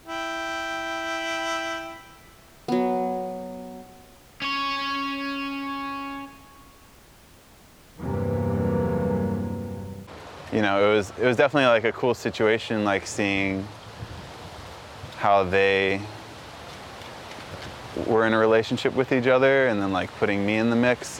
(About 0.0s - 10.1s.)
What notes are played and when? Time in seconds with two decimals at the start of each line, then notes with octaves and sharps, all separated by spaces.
0.06 E4 G5
2.68 F#3 B3
4.42 C#4 C#5
7.99 E2 G2 C3 E3 F#3 A#3